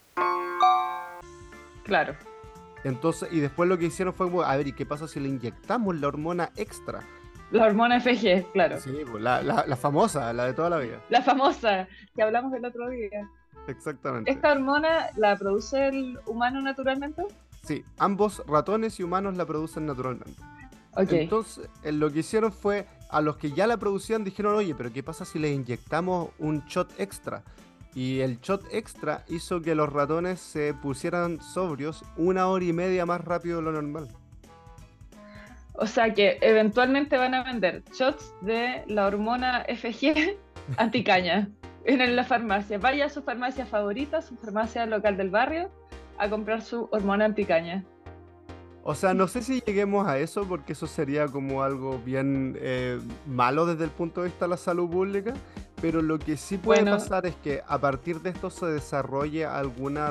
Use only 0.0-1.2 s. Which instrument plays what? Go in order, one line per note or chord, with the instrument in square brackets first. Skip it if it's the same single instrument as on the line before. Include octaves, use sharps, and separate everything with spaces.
[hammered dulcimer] F3 C#6
[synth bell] F#5 D6